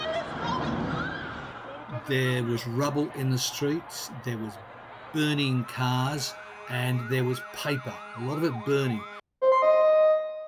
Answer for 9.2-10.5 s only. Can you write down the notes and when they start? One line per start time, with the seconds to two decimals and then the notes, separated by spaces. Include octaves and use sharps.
9.42 C5
9.52 C6
9.62 D#5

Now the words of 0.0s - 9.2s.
There was rubble in the streets, there was burning cars, and there was paper, a lot of it burning,